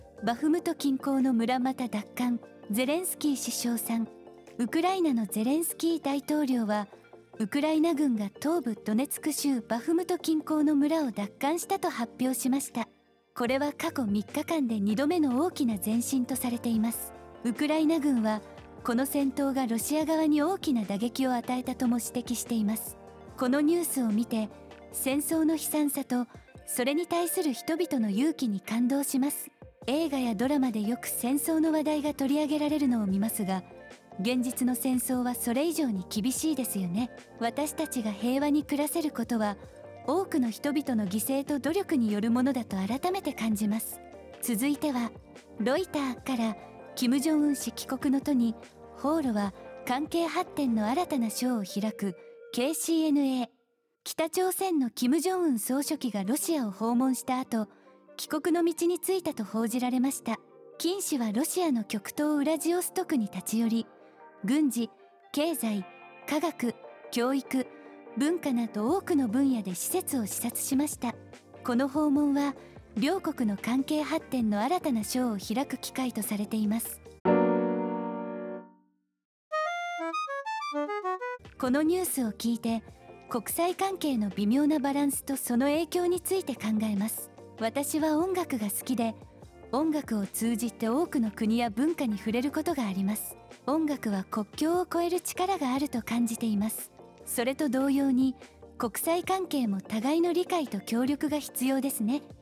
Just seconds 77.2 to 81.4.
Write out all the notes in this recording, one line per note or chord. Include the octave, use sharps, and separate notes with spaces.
F#3 A#3 B3 D4
D#5
F5
E4
D#6
C#5
A5
D6
D4
G#4
F#4
B4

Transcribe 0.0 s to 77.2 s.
バフムト近郊の村また奪還ゼレンスキー首相さん。ウクライナのゼレンスキー大統領はウクライナ軍が東部ドネツク州バフムト近郊の村を奪還したと発表しました。これは過去3日間で2度目の大きな前進とされています。ウクライナ軍はこの戦闘がロシア側に大きな打撃を与えたとも指摘しています。このニュースを見て戦争の悲惨さとそれに対する人々の勇気に感動します。映画やドラマでよく戦争の話題が取り上げられるのを見ますが現実の戦争はそれ以上に厳しいですよね。私たちが平和に暮らせることは多くの人々の犠牲と努力によるものだと改めて感じます。続いてはロイターから金正恩氏帰国の途にホールは関係発展の新たな章を開く KCNA 北朝鮮の金正恩総書記がロシアを訪問した後帰国の道に着いたと報じられました。金氏はロシアの極東ウラジオストクに立ち寄り軍事経済科学教育文化など多くの分野で施設を視察しました。この訪問は両国の関係発展の新たな章を開く機会とされています。